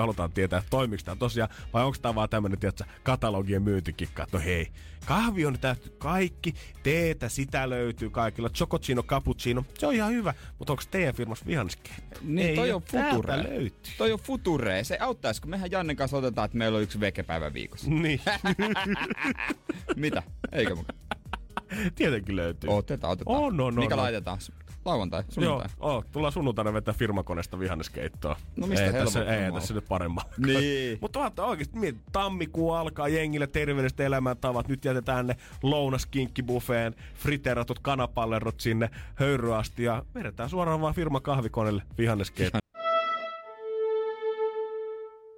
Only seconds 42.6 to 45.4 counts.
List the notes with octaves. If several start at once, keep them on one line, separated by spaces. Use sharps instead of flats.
E5
A4